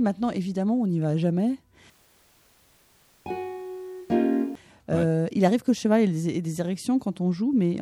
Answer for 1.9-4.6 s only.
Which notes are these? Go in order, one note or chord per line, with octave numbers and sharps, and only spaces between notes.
F#4 F#5 G#5
A#3 C#4 D#4 F4 G4 A4